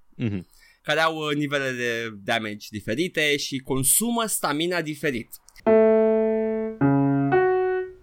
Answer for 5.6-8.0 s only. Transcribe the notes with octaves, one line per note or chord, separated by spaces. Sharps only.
A3
C#3
F#4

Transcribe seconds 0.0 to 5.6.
Mhm. care au uh, nivele de damage diferite și consumă stamina diferit,